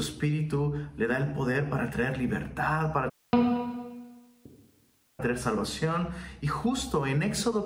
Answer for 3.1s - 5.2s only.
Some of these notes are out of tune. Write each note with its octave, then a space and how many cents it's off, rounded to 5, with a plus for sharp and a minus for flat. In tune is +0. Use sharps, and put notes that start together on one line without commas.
B3 -35